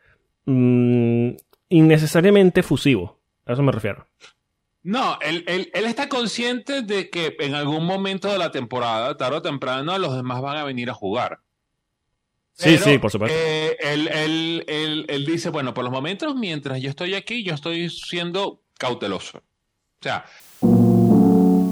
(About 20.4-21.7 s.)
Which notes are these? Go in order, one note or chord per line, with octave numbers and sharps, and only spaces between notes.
A#2 F#3 B3
F#3 A3 C#4 F#4